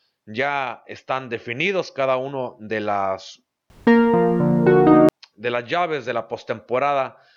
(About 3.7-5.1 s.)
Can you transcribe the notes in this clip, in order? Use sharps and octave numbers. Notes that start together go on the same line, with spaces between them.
A#3 A#4
F3
D3
D3 F#4
D#4
A#3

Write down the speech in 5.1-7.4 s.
de las llaves de la postemporada